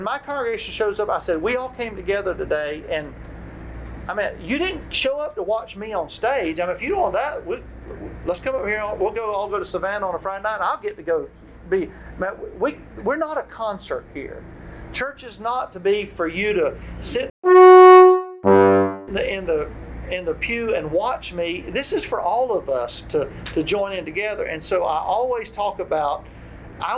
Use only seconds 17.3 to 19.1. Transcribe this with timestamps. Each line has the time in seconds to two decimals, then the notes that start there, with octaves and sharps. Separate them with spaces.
17.45 F#4
18.45 G2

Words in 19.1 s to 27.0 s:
in the in the in the pew and watch me. This is for all of us to to join in together. And so I always talk about I